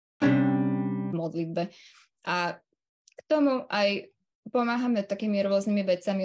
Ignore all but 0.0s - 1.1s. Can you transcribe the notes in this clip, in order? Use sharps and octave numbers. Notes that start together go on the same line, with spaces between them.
C3 F3 G3 C#4 D4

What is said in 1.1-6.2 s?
modlitbe. A k tomu aj pomáhame takými rôznymi vecami.